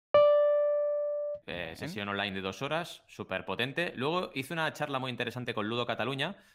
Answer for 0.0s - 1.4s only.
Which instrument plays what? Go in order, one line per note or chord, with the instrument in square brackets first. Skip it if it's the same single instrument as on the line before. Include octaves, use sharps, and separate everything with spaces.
[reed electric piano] D5